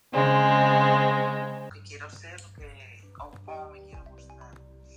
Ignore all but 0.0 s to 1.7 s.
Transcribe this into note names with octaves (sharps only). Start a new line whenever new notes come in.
C#3 G#3 C4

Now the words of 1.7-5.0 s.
que quiero ser, que, cómo me quiero mostrar.